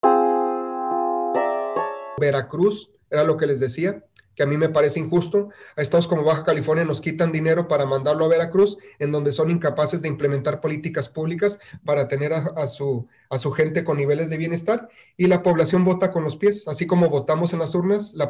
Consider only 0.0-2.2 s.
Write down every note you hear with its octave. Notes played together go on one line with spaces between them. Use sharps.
C4 F4 G#4 C5
F4
D5 E5 A#5 D6
C#5 A5